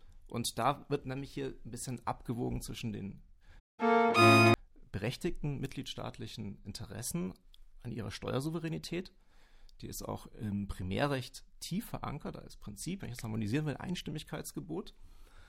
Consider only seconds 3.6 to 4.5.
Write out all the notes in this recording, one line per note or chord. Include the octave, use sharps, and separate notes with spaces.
A#3 A4
A2 C#4 F4 D#6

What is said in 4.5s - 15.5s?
berechtigten mitgliedstaatlichen Interessen an ihrer Steuersouveränität. Die ist auch im Primärrecht tief verankert als Prinzip, wenn ich das harmonisieren will, Einstimmigkeitsgebot.